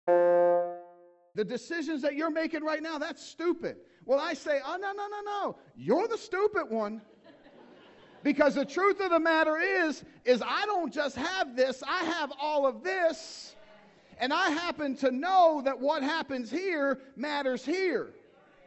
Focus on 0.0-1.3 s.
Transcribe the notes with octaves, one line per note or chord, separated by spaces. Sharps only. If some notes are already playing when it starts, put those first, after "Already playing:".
F3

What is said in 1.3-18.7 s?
The decisions that you're making right now, that's stupid. Well, I say, Oh, no, no, no, no. You're the stupid one. Because the truth of the matter is, is I don't just have this, I have all of this. And I happen to know that what happens here matters here.